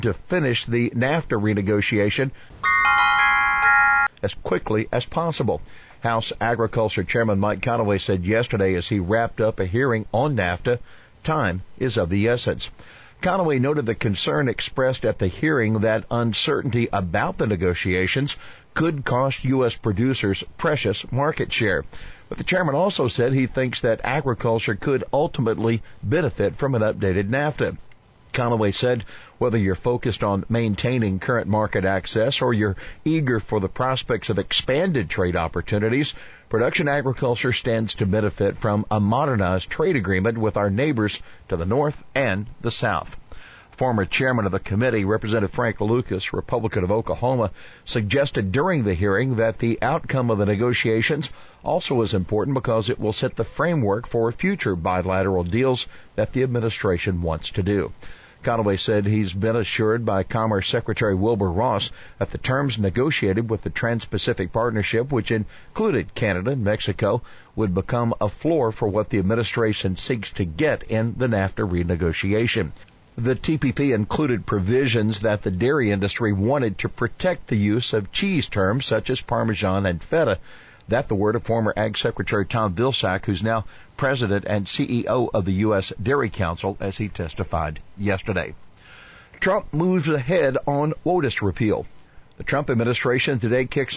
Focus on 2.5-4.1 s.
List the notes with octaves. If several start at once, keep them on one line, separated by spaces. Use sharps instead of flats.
C#6 D#6 F#6 A#6 C7
G#5 C6 F6 D#7
B5 E6 B6 G7
C#6 G#6 B6 C7 D7
G#5 F6 G#6 A#6 B6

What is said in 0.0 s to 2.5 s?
to finish the NAFTA renegotiation